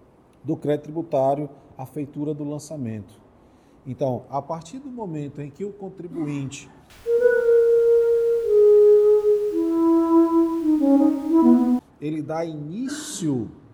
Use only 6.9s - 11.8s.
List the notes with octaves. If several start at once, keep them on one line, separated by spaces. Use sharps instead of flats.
A#4
B4
A#4
G#4
E4
D#4
C#4
D#4
E4
B3
B3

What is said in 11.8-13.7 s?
ele dá início